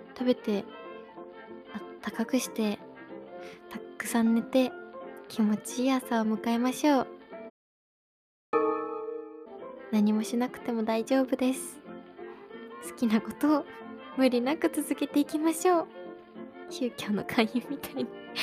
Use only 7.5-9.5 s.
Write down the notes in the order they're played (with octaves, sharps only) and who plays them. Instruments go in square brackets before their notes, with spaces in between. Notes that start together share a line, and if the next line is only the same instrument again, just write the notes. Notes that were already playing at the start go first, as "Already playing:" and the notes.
[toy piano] D#4 A4 A#4 D#5 G#5 C#6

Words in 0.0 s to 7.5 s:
食べてあったかくしてたくさん寝て気持ちいい朝を迎えましょう。